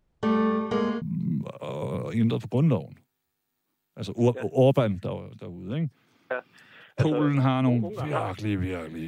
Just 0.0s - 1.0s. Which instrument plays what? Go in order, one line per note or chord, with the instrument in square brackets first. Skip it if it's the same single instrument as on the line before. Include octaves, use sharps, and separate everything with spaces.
[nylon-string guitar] G3 A3
G#3 A#3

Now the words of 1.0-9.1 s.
og ændret på grundloven. Altså Ur, Ja. Orbán der, derude, ikke? Ja. Polen har nogle Ungarn virkelig, virkelig...